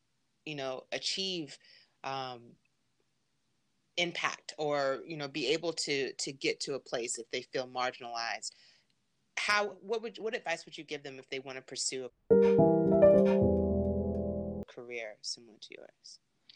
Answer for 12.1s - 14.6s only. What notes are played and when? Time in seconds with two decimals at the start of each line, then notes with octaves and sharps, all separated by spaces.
12.30 G3 A#4
12.58 E3
12.86 G3
12.92 E5
13.02 D5
13.14 G3 C5
13.41 E2
13.70 E1